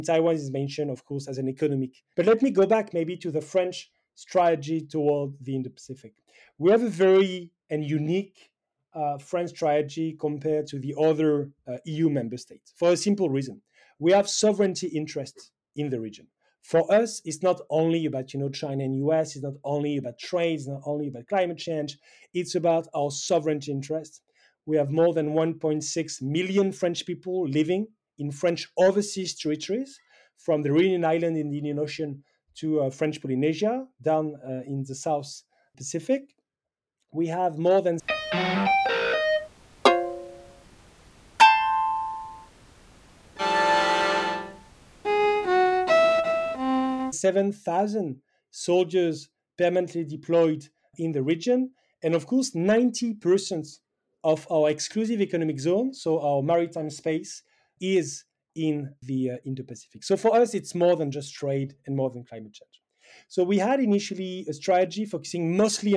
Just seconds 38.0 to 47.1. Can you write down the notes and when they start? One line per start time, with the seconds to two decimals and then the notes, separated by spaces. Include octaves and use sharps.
38.10 D#5
38.33 F3 F#4
38.54 G2
38.66 G5
38.86 A#4 C5
39.13 D#5
39.85 F4 C5 C#5
41.40 A5 C6 G6
43.40 A2 F3 G3 A5
45.06 G#4
45.47 F#4
45.88 E5
46.26 E5
46.57 C4